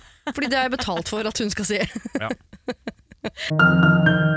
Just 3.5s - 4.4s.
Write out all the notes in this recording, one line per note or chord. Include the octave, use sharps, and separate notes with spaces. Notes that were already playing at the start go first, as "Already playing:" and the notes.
Already playing: D#3
F2 F6
D#3 F6
D#3 G6